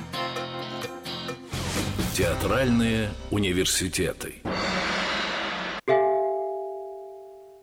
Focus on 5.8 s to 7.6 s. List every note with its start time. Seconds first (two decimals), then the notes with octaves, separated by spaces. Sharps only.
5.88 G4 A4 E5 F5 G#5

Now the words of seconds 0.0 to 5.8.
Театральные университеты